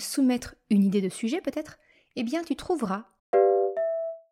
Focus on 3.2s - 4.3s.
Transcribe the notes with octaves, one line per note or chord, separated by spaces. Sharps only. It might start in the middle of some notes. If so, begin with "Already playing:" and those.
G4 B4 D5 F5
E5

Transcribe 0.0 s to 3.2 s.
soumettre une idée de sujet peut-être, eh bien tu trouveras